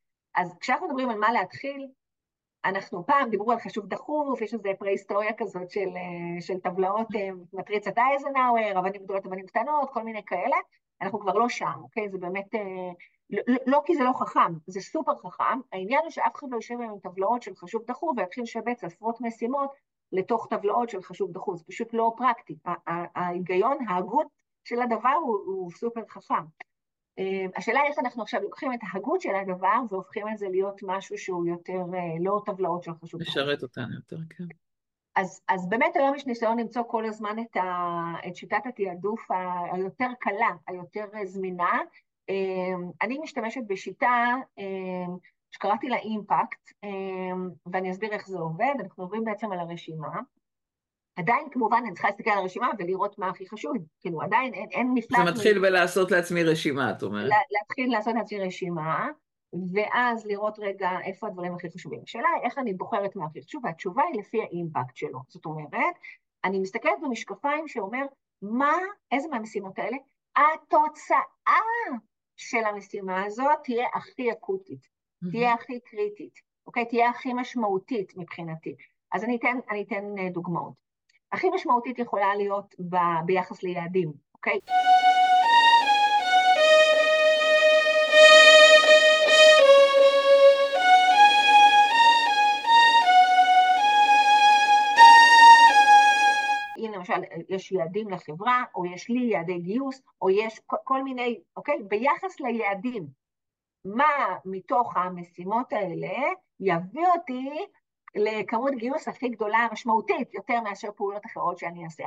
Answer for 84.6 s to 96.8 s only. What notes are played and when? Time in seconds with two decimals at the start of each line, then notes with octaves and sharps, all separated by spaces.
84.70 F#5
85.46 A#5
85.84 G#5
86.22 F#5
86.60 D#5
86.98 D#5
88.12 D#5
88.88 D#5
89.26 D#5
89.63 C#5
90.01 C#5
90.78 F#5
91.15 G#5
91.91 A#5
92.29 G#5
92.67 A#5
93.06 F#5
93.82 G#5
94.95 A#5
95.71 G#5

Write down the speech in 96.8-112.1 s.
הנה למשל, יש יעדים לחברה, או יש לי יעדי גיוס, או יש כל, כל מיני, אוקיי? ביחס ליעדים, מה מתוך המשימות האלה יביא אותי לכמות גיוס הכי גדולה, משמעותית, יותר מאשר פעולות אחרות שאני אעשה.